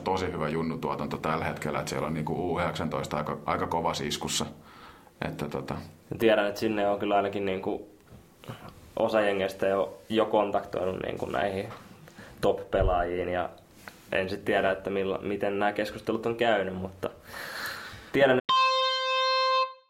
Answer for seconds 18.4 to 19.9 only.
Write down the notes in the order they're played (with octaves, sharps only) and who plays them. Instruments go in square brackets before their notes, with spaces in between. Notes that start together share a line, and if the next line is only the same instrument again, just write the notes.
[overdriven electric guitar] C5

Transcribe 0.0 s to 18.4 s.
tosi hyvä junnutuotanto tällä hetkellä, että siellä on niinku U19 aika, aika kova iskussa. Että tota... Tiedän, että sinne on kyllä ainakin niinku osa jengeistä jo, jo kontaktoinut niinku näihin top-pelaajiin ja en sitten tiedä, että milla, miten nämä keskustelut on käynyt, mutta tiedän,